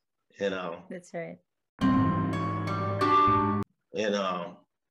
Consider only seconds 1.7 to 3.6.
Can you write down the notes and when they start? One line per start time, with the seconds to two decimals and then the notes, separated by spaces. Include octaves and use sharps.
1.81 D#1 G3 B3 C4
1.97 G#2 E3
2.33 C#5
2.67 G3
3.01 D4 F#4 G4
3.27 G#2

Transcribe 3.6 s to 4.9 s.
And um,